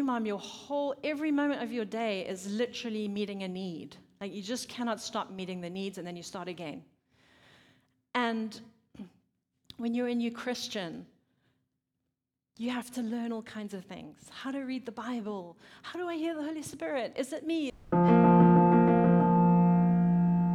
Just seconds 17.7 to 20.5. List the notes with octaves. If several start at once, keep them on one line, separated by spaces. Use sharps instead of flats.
F3
A#3
F3
F3
F3
A#3
A#3
F3
F3